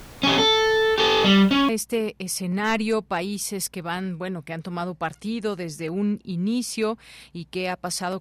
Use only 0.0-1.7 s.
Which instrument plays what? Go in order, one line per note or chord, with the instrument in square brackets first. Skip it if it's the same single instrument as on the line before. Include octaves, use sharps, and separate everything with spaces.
[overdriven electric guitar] C#4 G4
A4
G4 A4
G3
C#4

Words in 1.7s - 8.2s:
este escenario, países que van, bueno, que han tomado partido desde un inicio y qué ha pasado